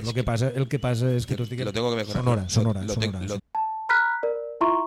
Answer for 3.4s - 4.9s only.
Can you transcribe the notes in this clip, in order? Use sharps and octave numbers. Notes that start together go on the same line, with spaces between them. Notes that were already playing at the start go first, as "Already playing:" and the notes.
A5
A#5 B5 F6 F#6 B6
A#4 D5
E4 F4 E5 A#5 C6 C#6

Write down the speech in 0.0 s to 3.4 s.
Lo que pasa, el que passa és que tu digues Lo tengo que mejorar. sonora, Lo- sonora, lo, sonora, tengo- lo sonora.